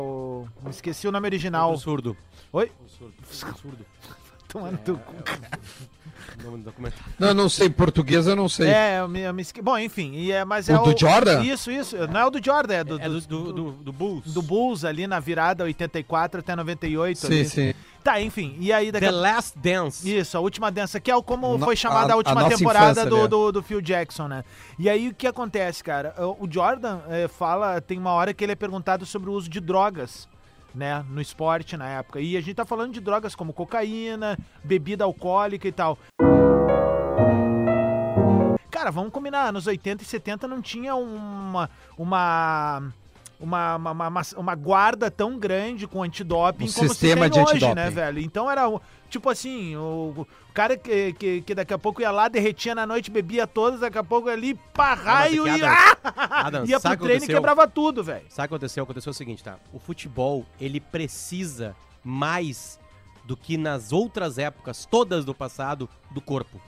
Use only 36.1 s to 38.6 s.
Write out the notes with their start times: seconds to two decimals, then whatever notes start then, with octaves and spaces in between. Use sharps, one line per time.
36.19 C#2 C#3 E3 B4
36.68 C#5
37.17 A#2 A#3 D#5
37.67 E5
38.16 A#2 G3 A#3 D#5
38.40 C#5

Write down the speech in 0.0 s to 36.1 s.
O, esqueci o nome original. Absurdo. Oi? Absurdo. Teu cu. O nome do documentário. Não, eu não sei, português eu não sei. É, eu me, eu me esque... Bom, enfim, e é, mas O é do Jordan? Isso, isso. Não é o do Jordan, é do, É do, do, do, do Bulls. do Bulls ali na virada 84 até 98. Sim, ali. sim. Tá, enfim. E aí daqui The a Last Dance. Isso, a última dança, que é o- como No- foi chamada a, a- a última nossa temporada infância do, do, do Phil Jackson, né? E aí o que acontece, cara? O o Jordan eh, fala, tem uma hora que ele é perguntado sobre o uso de drogas, né? No esporte na época. E a gente tá falando de drogas como cocaína, bebida alcoólica e tal.